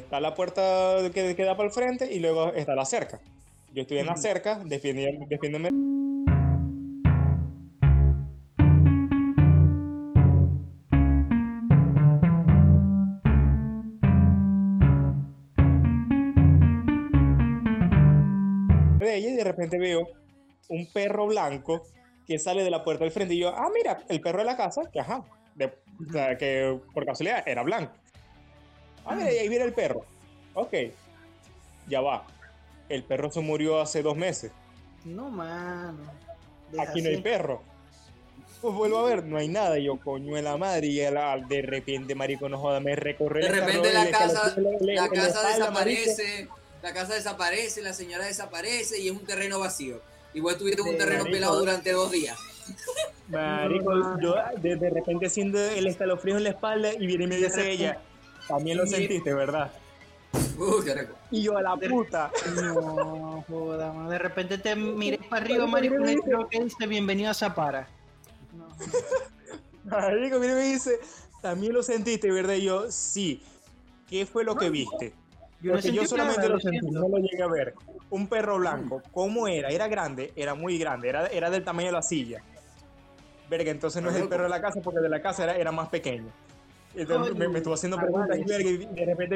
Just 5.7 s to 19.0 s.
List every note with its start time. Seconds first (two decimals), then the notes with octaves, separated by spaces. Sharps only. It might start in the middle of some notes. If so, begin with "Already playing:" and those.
Already playing: C#4
6.27 E2 C#3
7.05 E2 C#3
7.83 C#2 C#3
8.59 F2 D3 D4
8.86 C#4
9.11 C#4
9.37 F2 D3 D4
10.15 F2 C#3
10.92 C#2 C#3 C#4
11.31 A#3
11.70 D2 C#3 E3
11.96 D3
12.22 E3
12.48 F2 D3 G3
13.25 C#2 C#3 A3
14.03 F2 C#3 G3
14.80 D2 C#3
15.58 E2 C#3 C#4
15.84 A#3
16.11 C#4
16.36 F2 D3 C#4
16.61 A#3
16.88 D4
17.13 C#2 C#3 C#4
17.39 A#3
17.66 A3
17.81 F3
17.91 D2 D3 G3
18.69 E2 D3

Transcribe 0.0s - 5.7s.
está la puerta que, que, da para el frente y luego está la cerca. Yo estoy en la cerca, defiéndome